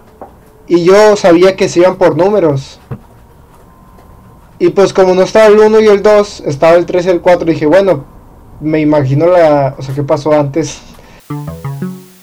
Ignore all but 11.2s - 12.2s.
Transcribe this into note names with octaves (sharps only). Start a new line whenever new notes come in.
D3
E2
C#3
F#3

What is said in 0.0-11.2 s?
Y yo sabía que se iban por números. Y pues como no estaba el 1 y el 2, estaba el 3 y el 4, dije, bueno, me imagino la, o sea, qué pasó antes